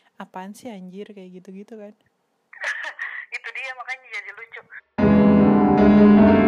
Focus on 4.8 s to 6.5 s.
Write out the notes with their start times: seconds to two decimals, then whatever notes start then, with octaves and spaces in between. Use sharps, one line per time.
4.98 F2 C#3 E3 G3 G#3
5.38 D#2 D3 G3
5.78 D2 D3 G3 G#3
5.98 G#3
6.17 F#2 D#3 G3 A3
6.27 A#3